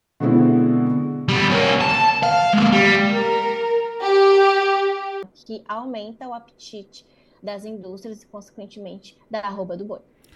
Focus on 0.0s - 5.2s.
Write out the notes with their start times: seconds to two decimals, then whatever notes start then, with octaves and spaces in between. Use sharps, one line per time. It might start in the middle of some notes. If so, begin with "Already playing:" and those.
0.20 B2 D3 G#3 B3 C4 E4
1.29 G3 B3
1.50 A#3 C#4
1.81 A5
2.23 F5
2.54 G#3 A#3
2.73 G3
3.11 A#4
4.01 G4